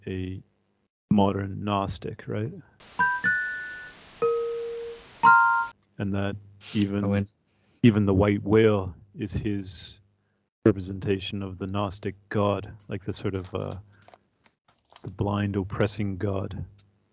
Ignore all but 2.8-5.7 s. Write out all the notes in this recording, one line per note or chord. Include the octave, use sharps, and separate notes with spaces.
B5 G6
F#6 A6
A#4
A#5 C6 F6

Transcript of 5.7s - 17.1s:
And that even Oh, and even the white whale is his representation of the Gnostic God, like the sort of uh, the blind, oppressing God